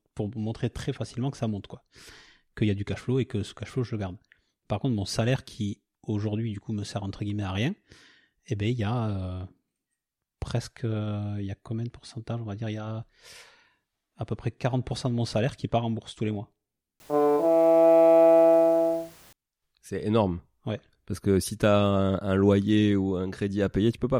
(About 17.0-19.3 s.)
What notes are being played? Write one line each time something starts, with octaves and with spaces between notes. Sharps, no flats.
D3
E3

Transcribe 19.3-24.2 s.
C'est énorme. Ouais. Parce que si t'as un, un loyer ou un crédit à payer, tu peux pas